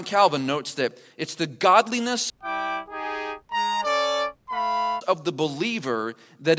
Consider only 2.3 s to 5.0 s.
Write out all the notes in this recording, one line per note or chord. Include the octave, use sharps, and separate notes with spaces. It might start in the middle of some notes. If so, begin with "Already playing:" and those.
G3 E4 G5 D6
D#4 G4 G#4
G#3 A#5
C#4 A4 D5
A3 F5 B5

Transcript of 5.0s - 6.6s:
of the believer that